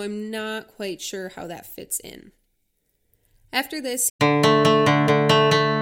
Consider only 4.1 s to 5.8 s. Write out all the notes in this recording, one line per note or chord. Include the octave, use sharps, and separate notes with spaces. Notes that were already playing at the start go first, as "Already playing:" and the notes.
D3
A3
A3
D3
D3
A3
A3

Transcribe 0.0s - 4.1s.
I'm not quite sure how that fits in. After this,